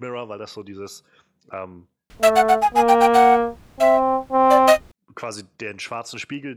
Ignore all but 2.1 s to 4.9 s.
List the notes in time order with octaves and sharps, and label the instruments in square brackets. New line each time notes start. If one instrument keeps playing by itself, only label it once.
[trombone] A3 [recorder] E5
[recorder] F#5
F#5
G#5
[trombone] A#3 [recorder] G#5
[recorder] G5
G5
F#5
[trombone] C4 [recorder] E5
[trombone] C4
[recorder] D5
D#5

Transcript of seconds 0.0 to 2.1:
Mirror, weil das so dieses ähm,